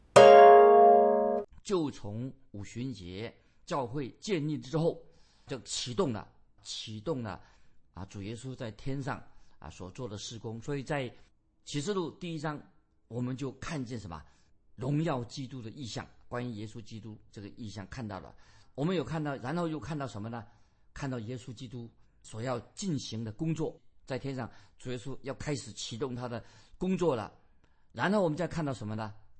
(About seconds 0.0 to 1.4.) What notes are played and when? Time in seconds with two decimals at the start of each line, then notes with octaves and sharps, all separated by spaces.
0.16 G#3 A#3 C#5 F5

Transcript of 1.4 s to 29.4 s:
就从五旬节。教会建立之后，就启动了，启动了，啊，主耶稣在天上啊所做的施工。所以在启示录第一章，我们就看见什么荣耀基督的意象，关于耶稣基督这个意象看到了。我们有看到，然后又看到什么呢？看到耶稣基督所要进行的工作，在天上，主耶稣要开始启动他的工作了。然后我们再看到什么呢？